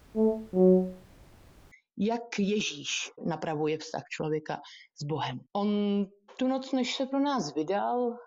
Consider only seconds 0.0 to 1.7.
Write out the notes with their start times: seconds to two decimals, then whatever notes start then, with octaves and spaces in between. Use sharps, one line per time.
0.16 A3
0.54 F#3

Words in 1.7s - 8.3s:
jak Ježíš napravuje vztah člověka s Bohem. On tu noc, než se pro nás vydal,